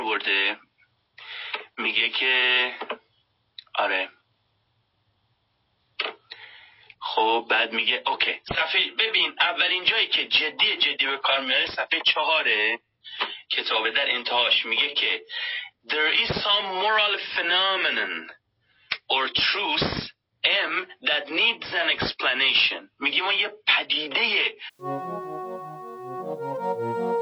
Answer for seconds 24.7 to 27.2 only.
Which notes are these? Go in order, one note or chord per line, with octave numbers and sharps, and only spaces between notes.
C#3 F#4
F3 G#3
D#3
F#3 A#3
D#3
A#3
C3
D#3 F#3 A#3
C#3 A#4
C5
F#3 A#3 A#4
A#2 A#4
F#3 A#3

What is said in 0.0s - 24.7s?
برده. میگه که آره. خب بعد میگه اوکی. صفحه ببین اولین جایی که جدی جدی به کار میاره صفحه چهاره کتابه در انتهاش میگه که there is some moral phenomenon or truth M that needs an explanation. میگه ما یه پدیده